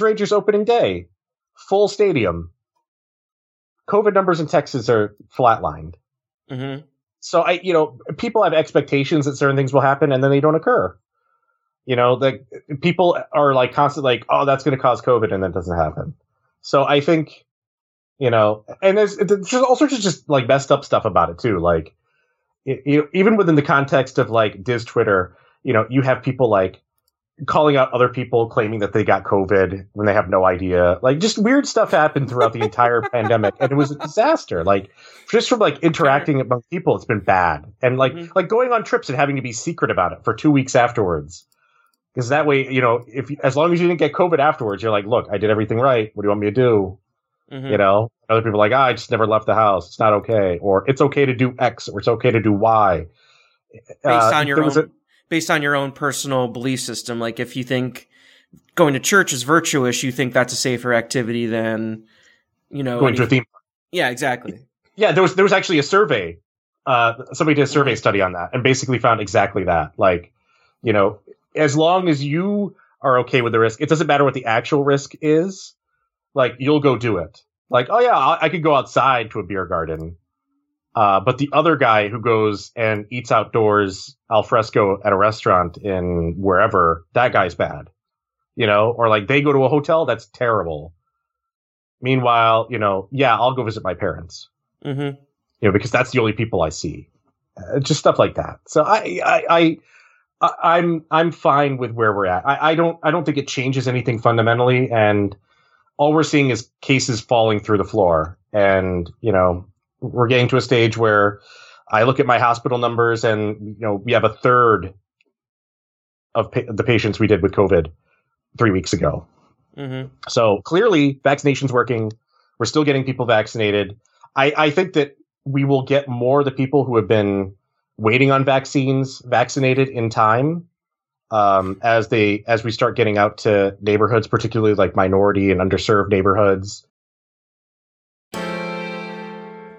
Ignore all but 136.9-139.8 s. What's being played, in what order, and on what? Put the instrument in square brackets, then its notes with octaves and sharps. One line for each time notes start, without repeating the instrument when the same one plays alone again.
[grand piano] F3 C#4 E4 [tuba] G#3 [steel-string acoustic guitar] A3 [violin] G4 C5